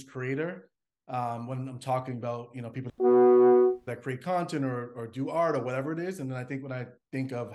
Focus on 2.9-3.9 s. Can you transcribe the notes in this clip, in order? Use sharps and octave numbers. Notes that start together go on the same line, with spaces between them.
B3 F#4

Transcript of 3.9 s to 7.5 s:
that create content or or do art or whatever it is. And then I think when I think of